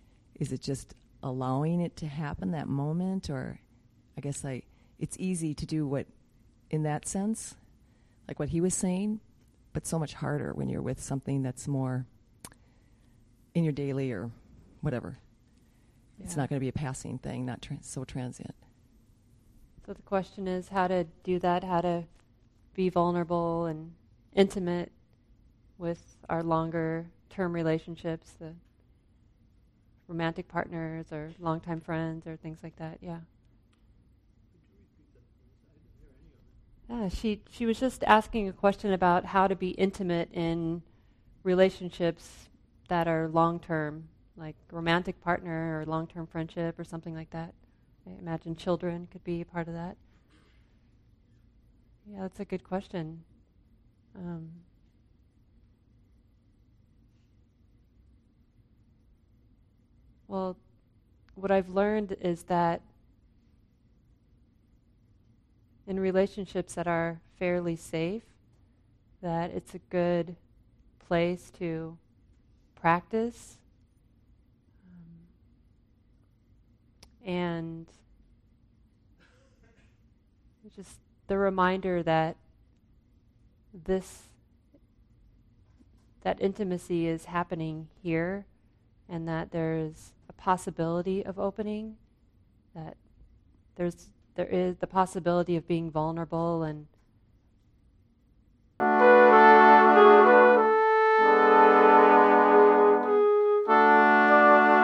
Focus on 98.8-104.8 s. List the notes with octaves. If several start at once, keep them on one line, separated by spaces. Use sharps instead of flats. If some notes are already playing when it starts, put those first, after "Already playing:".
Already playing: A3 D4 F#4
B4
A4
G#4
B4
A4
G#3 B3 D4
G#4
G#4
A3 D4 F#4 A4
D5